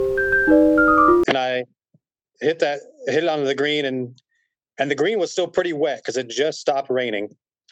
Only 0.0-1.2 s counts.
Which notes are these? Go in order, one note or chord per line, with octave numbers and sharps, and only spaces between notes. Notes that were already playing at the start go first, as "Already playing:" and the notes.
Already playing: G4 C5
G6
G6
D#4 B4 D5
F6
D#6
D6
F4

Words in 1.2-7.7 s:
And I hit that, hit it onto the green, and and the green was still pretty wet because it just stopped raining.